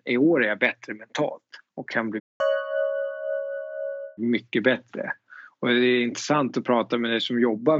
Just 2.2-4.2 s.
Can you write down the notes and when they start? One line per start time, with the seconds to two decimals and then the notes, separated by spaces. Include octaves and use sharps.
2.40 C#5 D#5 F#6